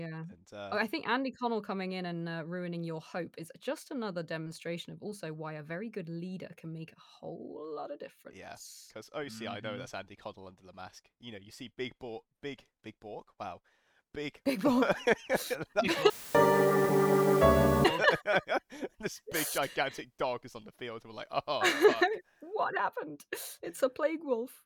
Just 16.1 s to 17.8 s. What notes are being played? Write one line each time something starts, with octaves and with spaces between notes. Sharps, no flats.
D3 G3 C#4 G4 A#4 D5
D3 G3 C#4 G4
D2 C#3 G3 A#3 D4 C#5 E5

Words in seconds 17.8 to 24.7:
this big gigantic dog is on the field, and we're like, oh, what happened? It's a plague wolf.